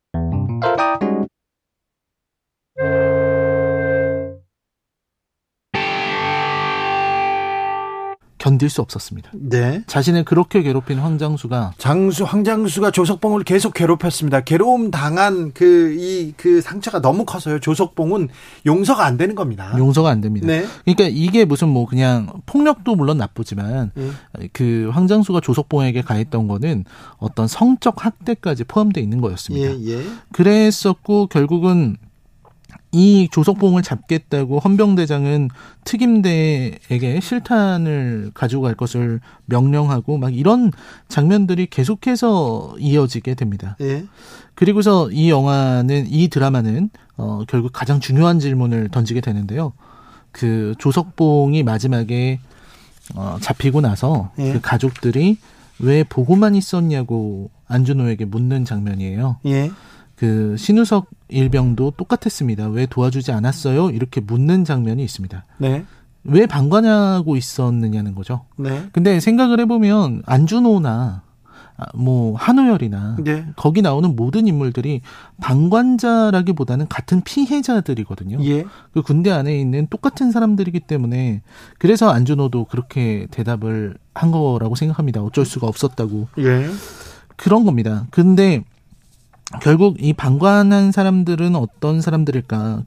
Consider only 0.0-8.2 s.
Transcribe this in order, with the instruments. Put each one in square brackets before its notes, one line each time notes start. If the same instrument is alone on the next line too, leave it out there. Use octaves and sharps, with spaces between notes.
[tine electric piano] E2
G2 C3
A#2
F4 A4 A#4 C5 E5 F5
E4 D5 G5 A#5 D#6
G3 G#3 C#4 D#4 F#4
[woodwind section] F#2 D3 C5
[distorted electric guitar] G4 A4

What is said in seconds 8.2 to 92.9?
견딜 수 없었습니다. 네. 자신을 그렇게 괴롭힌 황장수가 장수 황장수가 조석봉을 계속 괴롭혔습니다. 괴로움 당한 그 이그 그 상처가 너무 커서요. 조석봉은 용서가 안 되는 겁니다. 용서가 안 됩니다. 네. 그러니까 이게 무슨 뭐 그냥 폭력도 물론 나쁘지만 음. 그 황장수가 조석봉에게 가했던 거는 어떤 성적 학대까지 포함되어 있는 거였습니다. 예, 예. 그랬었고 결국은 이 조석봉을 잡겠다고 헌병대장은 특임대에게 실탄을 가지고 갈 것을 명령하고 막 이런 장면들이 계속해서 이어지게 됩니다. 예. 그리고서 이 영화는 이 드라마는 어 결국 가장 중요한 질문을 던지게 되는데요. 그 조석봉이 마지막에 어 잡히고 나서 예. 그 가족들이 왜 보고만 있었냐고 안준호에게 묻는 장면이에요. 예. 그 신우석 일병도 똑같았습니다. 왜 도와주지 않았어요? 이렇게 묻는 장면이 있습니다. 네. 왜 방관하고 있었느냐는 거죠. 네. 근데 생각을 해보면 안준호나 아, 뭐 한우열이나 네. 거기 나오는 모든 인물들이 방관자라기보다는 같은 피해자들이거든요. 예. 그 군대 안에 있는 똑같은 사람들이기 때문에 그래서 안준호도 그렇게 대답을 한 거라고 생각합니다. 어쩔 수가 없었다고. 예. 그런 겁니다. 근데 결국 이 방관한 사람들은 어떤 사람들일까?